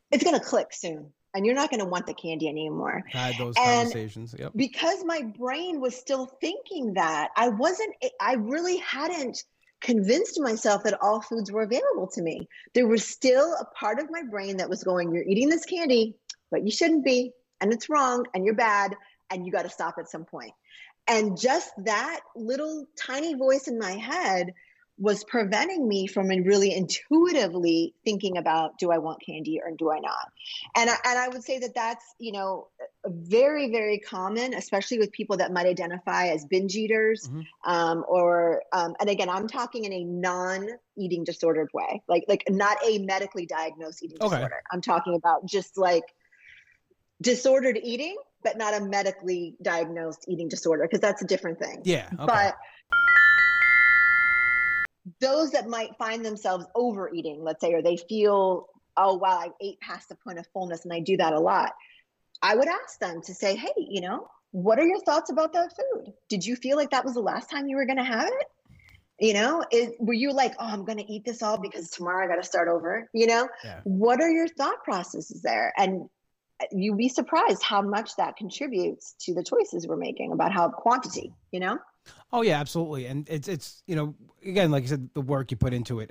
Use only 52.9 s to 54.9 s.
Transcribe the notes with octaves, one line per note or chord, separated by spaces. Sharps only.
F6
B6
A6
B6
C7